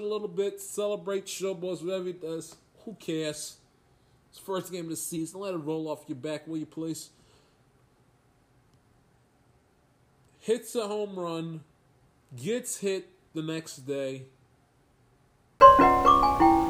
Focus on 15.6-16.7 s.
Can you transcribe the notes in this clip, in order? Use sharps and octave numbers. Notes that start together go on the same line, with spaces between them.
B4 C#5 D5 C6
C#4 F4 B4 D#5 F#5
B4 C#6 D6
G#5
E4 G5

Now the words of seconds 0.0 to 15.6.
a little bit, celebrates showboys, whatever he does. Who cares? It's first game of the season. Let it roll off your back, will you please? Hits a home run, gets hit the next day.